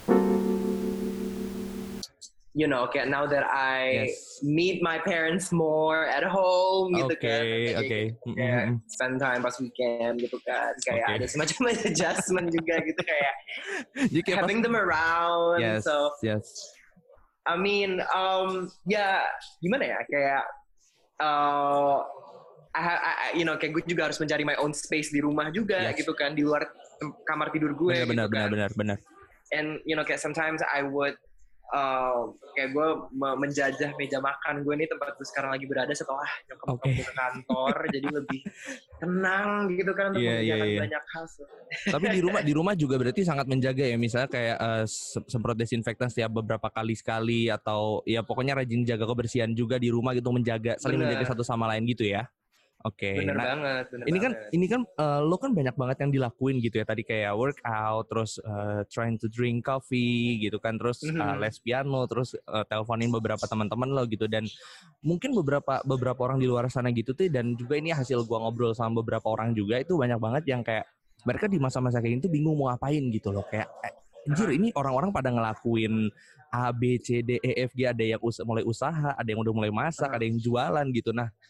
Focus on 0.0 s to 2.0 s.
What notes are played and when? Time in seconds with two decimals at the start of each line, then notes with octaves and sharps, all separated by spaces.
0.08 G3 A#3 C4 F4 F#4 A4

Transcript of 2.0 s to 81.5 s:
you know, kayak now that I yes. meet my parents more at home gitu okay, kan. Oke, oke. Kayak mm-hmm. spend time pas weekend gitu kan. Kayak okay. ada semacam adjustment juga gitu kayak having them around. Yes, so, yes. I mean, um, ya gimana ya kayak uh, I, I, you know, kayak gue juga harus mencari my own space di rumah juga yes. gitu kan di luar kamar tidur gue. Benar, gitu benar, kan. benar, benar. And you know, kayak sometimes I would uh, kayak gue menjajah meja makan gue ini tempat gue sekarang lagi berada setelah nyokap okay. ke kantor jadi lebih tenang gitu kan untuk yeah, yeah, yeah. banyak hal. Tapi di rumah di rumah juga berarti sangat menjaga ya misalnya kayak uh, semprot desinfektan setiap beberapa kali sekali atau ya pokoknya rajin jaga kebersihan juga di rumah gitu menjaga saling Bener. menjaga satu sama lain gitu ya. Oke. Okay. Bener nah, banget. Bener ini kan banget. ini kan uh, lo kan banyak banget yang dilakuin gitu ya tadi kayak workout, terus uh, trying to drink coffee gitu kan, terus mm -hmm. uh, les piano, terus uh, teleponin beberapa teman-teman lo gitu dan mungkin beberapa beberapa orang di luar sana gitu tuh dan juga ini hasil gua ngobrol sama beberapa orang juga itu banyak banget yang kayak mereka di masa-masa kayak gitu bingung mau ngapain gitu loh kayak anjir ini orang-orang pada ngelakuin A B C D E F G ada yang us mulai usaha, ada yang udah mulai masak, ada yang jualan gitu. Nah,